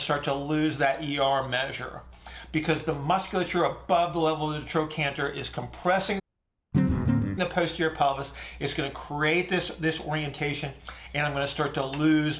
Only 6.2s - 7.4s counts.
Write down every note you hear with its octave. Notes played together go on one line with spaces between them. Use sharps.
D3 F#3 B3 C4
D#1 D#2 G#2 B2
A2 D3 A#3 C4
G2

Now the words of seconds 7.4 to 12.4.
the posterior pelvis. It's going to create this, this orientation, and I'm going to start to lose